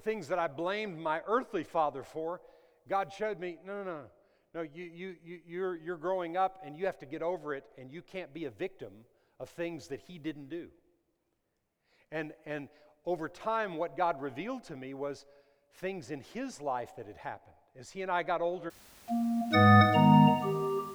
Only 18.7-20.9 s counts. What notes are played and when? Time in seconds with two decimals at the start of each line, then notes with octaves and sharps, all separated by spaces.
19.09 A#3
19.53 G#2 G#3 B4 F#5 D#6 A6
19.94 D#3 G#3 B3 A#5
20.43 G4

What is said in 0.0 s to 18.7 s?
things that I blamed my earthly father for, God showed me no, no, no. No, you, you, you, you're, you're growing up and you have to get over it, and you can't be a victim of things that he didn't do. And, and over time, what God revealed to me was things in his life that had happened. As he and I got older